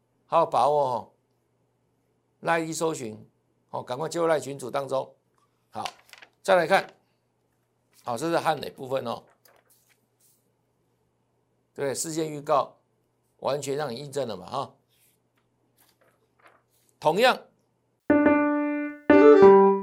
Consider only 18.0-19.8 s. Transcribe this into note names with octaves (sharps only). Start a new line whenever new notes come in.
D4
D4
D4 G4
A4
G4
G3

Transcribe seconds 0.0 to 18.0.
好好把握哦。赖一搜寻哦，赶快进入赖群组当中。好，再来看。好，这是汉磊部分哦。对，事先预告，完全让你印证了嘛？哈。同样，